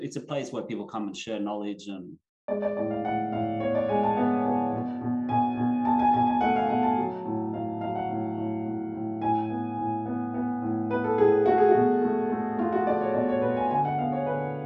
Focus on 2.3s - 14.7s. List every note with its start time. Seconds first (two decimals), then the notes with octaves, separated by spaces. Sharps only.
2.48 G#3 D5
2.62 D5
2.77 A2 D5
2.91 F5
3.04 A2 F#5
3.32 A2 F5
3.60 B3 C#5
3.75 D5
3.88 G#3 G#5
4.03 A5
4.17 B3
4.46 B3
4.73 B2
5.01 B2
5.29 B2 G#5
5.57 B2
5.85 B2 A5
5.99 G#5
6.14 B2 G#5
6.27 G#5
6.41 A3 F#5
6.56 F5
6.69 B2 F#5
6.83 A5
6.98 F#3
7.25 A2
7.54 A2 F5
7.81 F#3 F5
7.95 F#5
8.10 A2
8.37 A2
8.65 A2
8.94 A2
9.21 A2 G#5
9.50 B3
9.78 A2
10.06 B3
10.34 B3
10.62 A2
10.90 B3 B4
11.04 A4
11.18 A2 G#4
11.46 A3 F#4
11.58 G#4
11.69 F#4
11.74 B2
12.02 A3
12.30 A3
12.58 A3 F4
12.73 F#4
12.86 A3 D5
13.01 C#5
13.14 B2 D5
13.29 C#5
13.42 B2 B4
13.57 G#5
13.70 D3 G#5
13.85 F#5
13.98 B3 F5
14.12 C#5
14.26 D3 B4